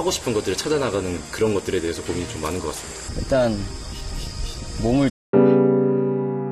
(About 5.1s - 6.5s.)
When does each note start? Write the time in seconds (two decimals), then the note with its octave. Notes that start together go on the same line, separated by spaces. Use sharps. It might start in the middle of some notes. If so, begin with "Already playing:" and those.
5.33 C#3 G3 B3